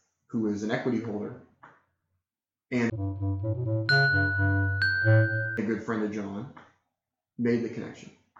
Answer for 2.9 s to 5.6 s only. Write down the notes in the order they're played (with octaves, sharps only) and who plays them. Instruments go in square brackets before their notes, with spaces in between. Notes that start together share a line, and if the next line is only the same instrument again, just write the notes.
[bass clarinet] A2
G2
G2
A2
B2
A2
[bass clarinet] C#3 [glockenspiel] F#6
[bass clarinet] G2
G2
[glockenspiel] G6
[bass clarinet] A2